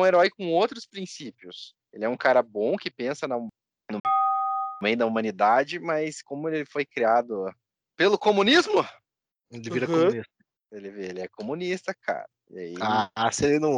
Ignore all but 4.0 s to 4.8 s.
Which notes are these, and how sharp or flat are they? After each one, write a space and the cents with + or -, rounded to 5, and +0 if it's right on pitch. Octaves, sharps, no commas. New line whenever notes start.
G5 -15 D#6 +0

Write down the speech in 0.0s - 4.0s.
herói com outros princípios. Ele é um cara bom que pensa na, no